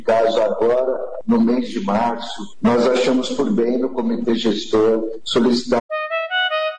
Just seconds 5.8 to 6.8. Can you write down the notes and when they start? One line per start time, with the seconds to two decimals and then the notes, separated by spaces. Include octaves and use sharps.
5.90 D#5
6.09 E5
6.29 F#5
6.50 D#5